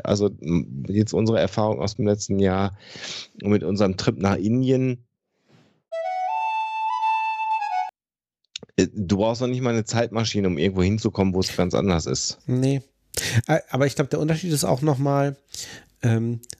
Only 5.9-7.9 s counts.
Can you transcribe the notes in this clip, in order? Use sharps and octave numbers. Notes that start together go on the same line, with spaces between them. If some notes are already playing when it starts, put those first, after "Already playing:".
E5
F#5
A5
B5
A5
A5
G#5
F#5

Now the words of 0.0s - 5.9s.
Also jetzt unsere Erfahrung aus dem letzten Jahr mit unserem Trip nach Indien.